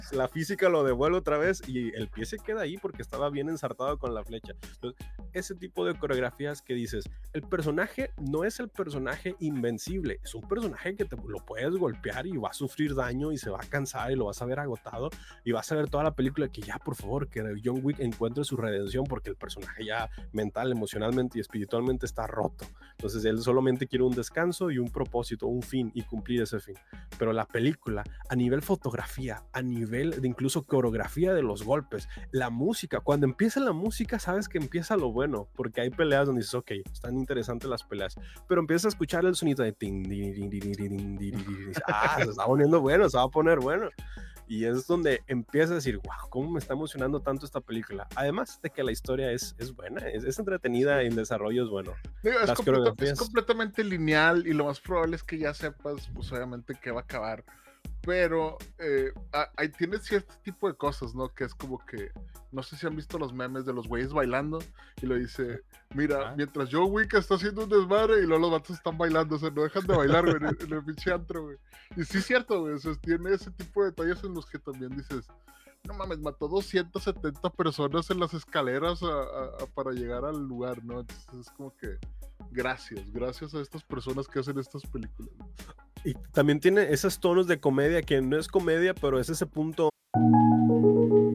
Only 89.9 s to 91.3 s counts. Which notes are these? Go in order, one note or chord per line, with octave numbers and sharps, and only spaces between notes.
A#2 A#3 D#4 F#5
G#5
F#5
A#4
G#4
A#4
G#4